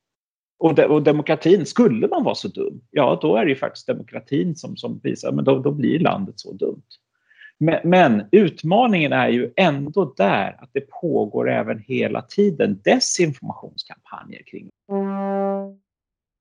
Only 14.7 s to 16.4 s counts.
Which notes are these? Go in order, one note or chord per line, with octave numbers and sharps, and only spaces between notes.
G3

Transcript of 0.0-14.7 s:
Och, de, och, demokratin, skulle man vara så dum, ja då är det ju faktiskt demokratin som, som visar, men då, då blir landet så dumt. Men, men, utmaningen är ju ändå där att det pågår även hela tiden desinformationskampanjer kring